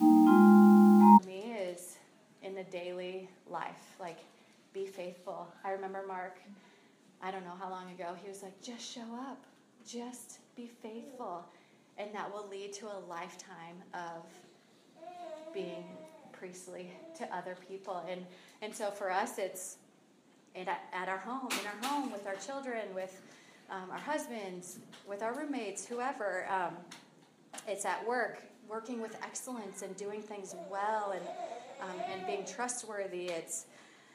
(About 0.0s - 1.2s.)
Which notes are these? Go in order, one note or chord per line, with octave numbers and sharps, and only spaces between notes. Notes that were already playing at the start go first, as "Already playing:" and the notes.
Already playing: G3 A#3 D#4 G5
G#3 C4 F4
G#3 C4 A#5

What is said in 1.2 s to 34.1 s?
me is in the daily life. Like, be faithful. I remember Mark, I don't know how long ago, he was like, just show up, just be faithful. And that will lead to a lifetime of being priestly to other people. And, and so for us, it's at, at our home, in our home, with our children, with um, our husbands, with our roommates, whoever. Um, it's at work, working with excellence and doing things well and, um, and being trustworthy. It's